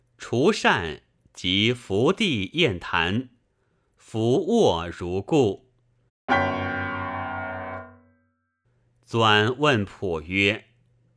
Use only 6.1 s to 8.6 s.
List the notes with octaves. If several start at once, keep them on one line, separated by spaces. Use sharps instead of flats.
G1 F#2 C#5 G5 G6 B6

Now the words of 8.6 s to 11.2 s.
纂问普曰